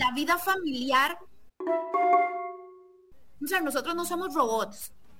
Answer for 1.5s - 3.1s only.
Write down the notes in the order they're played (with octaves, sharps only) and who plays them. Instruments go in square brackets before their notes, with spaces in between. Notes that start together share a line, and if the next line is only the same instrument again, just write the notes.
[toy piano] F#4
[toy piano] F4 [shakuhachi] E5
[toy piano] G4 [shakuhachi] F5
[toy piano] F#4
G4